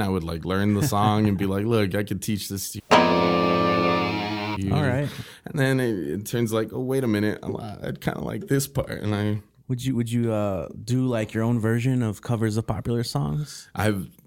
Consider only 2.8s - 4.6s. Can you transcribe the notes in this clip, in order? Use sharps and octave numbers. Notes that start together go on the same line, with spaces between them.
F2 G#2 B3 D#4 E4 D5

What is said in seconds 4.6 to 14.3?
you." All right. And then it, it turns like, "Oh, wait a minute, I kind of like this part," and I would you would you uh, do like your own version of covers of popular songs? I've